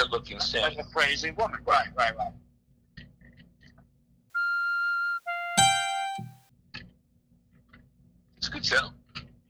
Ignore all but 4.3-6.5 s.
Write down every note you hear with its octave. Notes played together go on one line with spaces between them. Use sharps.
F6
F5
G5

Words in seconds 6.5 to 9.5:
It's a good show.